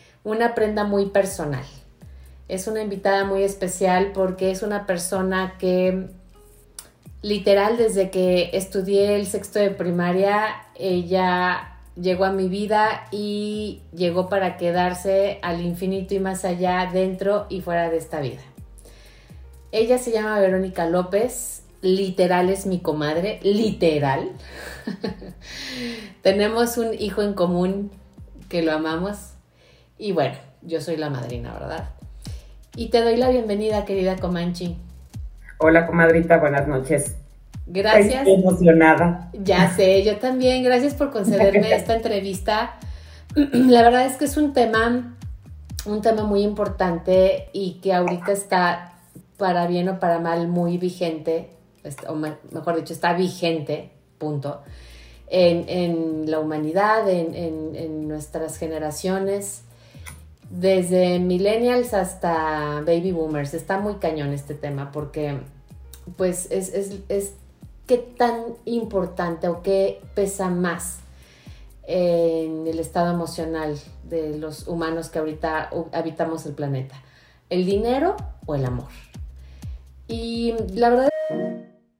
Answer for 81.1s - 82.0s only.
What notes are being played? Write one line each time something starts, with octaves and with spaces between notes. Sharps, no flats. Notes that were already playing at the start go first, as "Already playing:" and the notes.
Already playing: D#5
D#3 F#3 A#3 F4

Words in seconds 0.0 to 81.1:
una prenda muy personal. Es una invitada muy especial porque es una persona que literal desde que estudié el sexto de primaria ella llegó a mi vida y llegó para quedarse al infinito y más allá, dentro y fuera de esta vida. Ella se llama Verónica López, literal es mi comadre, literal. Tenemos un hijo en común que lo amamos y bueno, yo soy la madrina, ¿verdad? Y te doy la bienvenida, querida Comanchi. Hola, comadrita, buenas noches. Gracias. Estoy emocionada. Ya sé, yo también. Gracias por concederme esta entrevista. La verdad es que es un tema, un tema muy importante y que ahorita está, para bien o para mal, muy vigente, o mejor dicho, está vigente, punto, en, la humanidad, en, en, nuestras generaciones, desde millennials hasta baby boomers. Está muy cañón este tema porque pues es, es, es qué tan importante o qué pesa más en el estado emocional de los humanos que ahorita habitamos el planeta, el dinero o el amor. Y la verdad